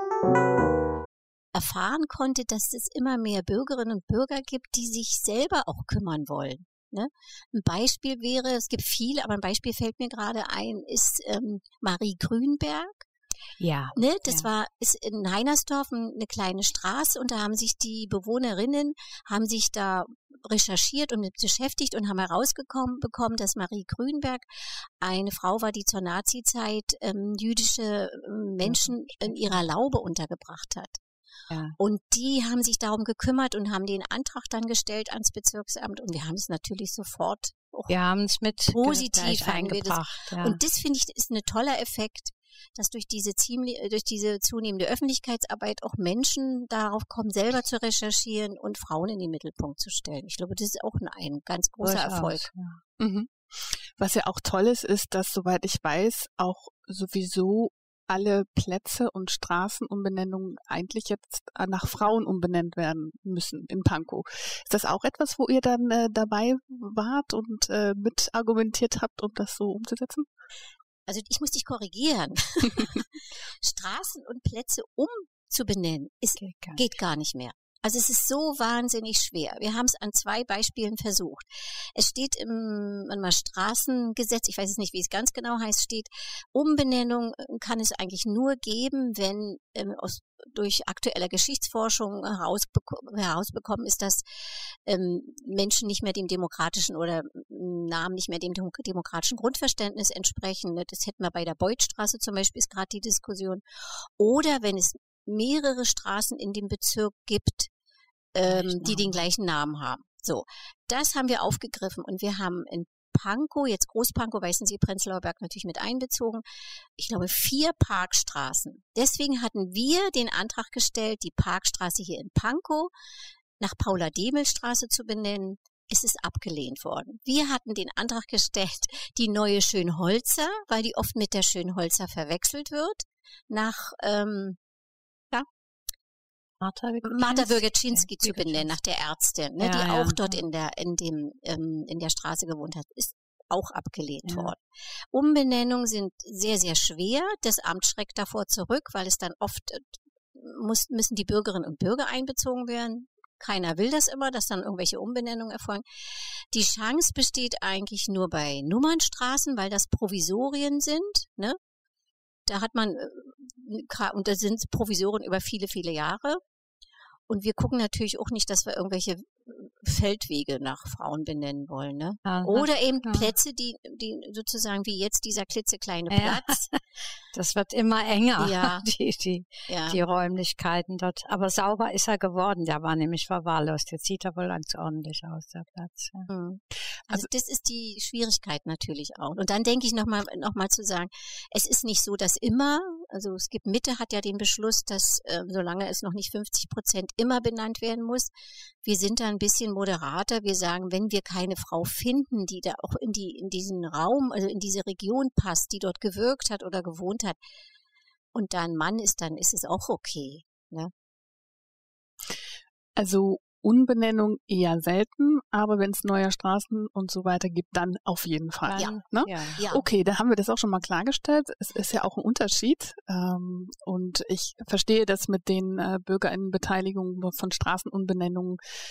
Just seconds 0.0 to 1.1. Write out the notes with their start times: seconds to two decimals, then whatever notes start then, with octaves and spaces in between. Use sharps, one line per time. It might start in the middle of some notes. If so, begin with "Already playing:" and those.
Already playing: F#4 G4
0.11 A4
0.23 C3 F#3
0.35 B4
0.58 D#2 B4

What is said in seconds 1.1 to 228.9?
erfahren konnte, dass es immer mehr Bürgerinnen und Bürger gibt, die sich selber auch kümmern wollen. Ne? Ein Beispiel wäre, es gibt viele, aber ein Beispiel fällt mir gerade ein, ist ähm, Marie Grünberg. Ja. Ne, das Ja. war ist in Heinersdorf ein- eine kleine Straße und da haben sich die Bewohnerinnen haben sich da recherchiert und mit beschäftigt und haben herausgekommen bekommen, dass Marie Grünberg eine Frau war, die zur Nazizeit ähm, jüdische ähm, Menschen in ihrer Laube untergebracht hat. Ja. Und die haben sich darum gekümmert und haben den Antrag dann gestellt ans Bezirksamt und wir haben es natürlich sofort Wir haben es mit Positiv eingebracht. Ja. und das finde ich ist ein toller Effekt, dass durch diese ziemlich, äh, durch diese zunehmende Öffentlichkeitsarbeit auch Menschen darauf kommen, selber zu recherchieren und Frauen in den Mittelpunkt zu stellen. Ich glaube, das ist auch ein, ein ganz großer Durchaus, Erfolg. Ja. Mhm. Was ja auch toll ist, ist, dass, soweit ich weiß, auch sowieso alle Plätze und Straßenumbenennungen eigentlich jetzt äh, nach Frauen umbenannt werden müssen in Pankow. Ist das auch etwas, wo ihr dann äh, dabei wart und äh, mit argumentiert habt, um das so umzusetzen? Also ich muss dich korrigieren. Straßen und Plätze umzubenennen ist Geht gar nicht. geht gar nicht mehr. Also es ist so wahnsinnig schwer. Wir haben es an zwei Beispielen versucht. Es steht im, im Straßengesetz, ich weiß es nicht, wie es ganz genau heißt, steht, Umbenennung äh, kann es eigentlich nur geben, wenn ähm, aus, durch aktuelle Geschichtsforschung herausbeko- herausbekommen ist, dass ähm, Menschen nicht mehr dem demokratischen oder ähm, Namen nicht mehr dem dem- demokratischen Grundverständnis entsprechen. Ne? Das hätten wir bei der Beutstraße zum Beispiel, ist gerade die Diskussion. Oder wenn es mehrere Straßen in dem Bezirk gibt, ähm, die den gleichen Namen haben. So, das haben wir aufgegriffen und wir haben in Pankow, jetzt Großpankow, Weißensee, Prenzlauer Berg natürlich mit einbezogen, ich glaube vier Parkstraßen. Deswegen hatten wir den Antrag gestellt, die Parkstraße hier in Pankow nach Paula-Demel-Straße zu benennen. Es ist abgelehnt worden. Wir hatten den Antrag gestellt, die neue Schönholzer, weil die oft mit der Schönholzer verwechselt wird, nach ähm, Martha Martha Wirgaczynski zu benennen, nach der Ärztin, ne, Ja, die ja. auch dort in der, in dem, ähm, in der Straße gewohnt hat, ist auch abgelehnt Ja. worden. Umbenennungen sind sehr, sehr schwer. Das Amt schreckt davor zurück, weil es dann oft äh, muss, müssen die Bürgerinnen und Bürger einbezogen werden. Keiner will das immer, dass dann irgendwelche Umbenennungen erfolgen. Die Chance besteht eigentlich nur bei Nummernstraßen, weil das Provisorien sind. Ne? Da hat man, äh, und da sind Provisorien über viele, viele Jahre. Und wir gucken natürlich auch nicht, dass wir irgendwelche Feldwege nach Frauen benennen wollen. Ne? Ja, Oder eben ja. Plätze, die, die sozusagen wie jetzt dieser klitzekleine Ja. Platz. Das wird immer enger, Ja. die, die, Ja. die Räumlichkeiten dort. Aber sauber ist er geworden. Der war nämlich verwahrlost. Jetzt sieht er wohl ganz ordentlich aus, der Platz. Ja. Mhm. Also das ist die Schwierigkeit natürlich auch. Und dann denke ich nochmal noch mal zu sagen, es ist nicht so, dass immer, also es gibt Mitte hat ja den Beschluss, dass äh, solange es noch nicht 50 Prozent immer benannt werden muss, wir sind da ein bisschen moderater. Wir sagen, wenn wir keine Frau finden, die da auch in die in diesen Raum, also in diese Region passt, die dort gewirkt hat oder gewohnt hat, und da ein Mann ist, dann ist es auch okay. Also Unbenennung eher selten, aber wenn es neue Straßen und so weiter gibt, dann auf jeden Fall. Dann, Ne? ja. Ja. Okay, da haben wir das auch schon mal klargestellt. Es ist ja auch ein Unterschied. Ähm, und ich verstehe das mit den äh, BürgerInnenbeteiligungen von Straßenunbenennungen.